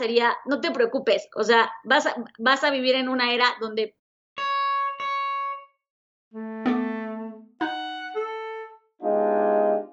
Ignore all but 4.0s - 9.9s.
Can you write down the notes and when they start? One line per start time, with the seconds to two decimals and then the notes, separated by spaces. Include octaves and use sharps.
4.38 C#5
5.00 C#5
6.34 A3
6.66 B3 A4 D6
7.61 D#4 F#5
8.15 A4
9.01 G#3 B3 D4 D#4 F4 G4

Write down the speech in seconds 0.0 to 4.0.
Sería, no te preocupes, o sea, vas a, vas a vivir en una era donde